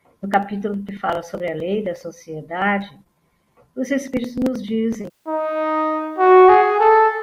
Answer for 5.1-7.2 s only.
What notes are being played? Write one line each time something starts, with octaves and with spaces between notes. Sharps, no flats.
D#4
F#4
G#4
A4